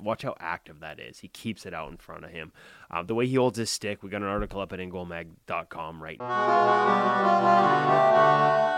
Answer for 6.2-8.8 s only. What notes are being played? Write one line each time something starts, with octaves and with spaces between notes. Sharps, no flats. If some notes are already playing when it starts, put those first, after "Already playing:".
Already playing: B2
F#4
G#3
F4
B2
F#4
G3 G4
F#4
G3
F4
B2
F4
G4
D3 F#4
A3 G4
D3 F#4
A3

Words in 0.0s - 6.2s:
Watch how active that is. He keeps it out in front of him. Uh, the way he holds his stick, we got an article up at ingoalmag.com right